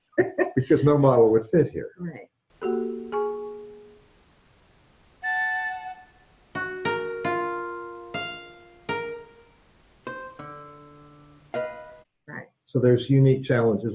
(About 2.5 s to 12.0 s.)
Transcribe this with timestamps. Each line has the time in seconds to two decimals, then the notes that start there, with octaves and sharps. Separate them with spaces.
2.62 A#3 F#4 G4 A4
3.12 G#4 G#5 C#6
5.24 F#5 A5 A6
6.55 F#4
6.85 A#4
7.24 F4
8.14 F5
8.89 A#4
10.07 C5
10.39 D3
11.54 B4 D#5 F5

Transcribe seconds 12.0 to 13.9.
Right. So there's unique challenges.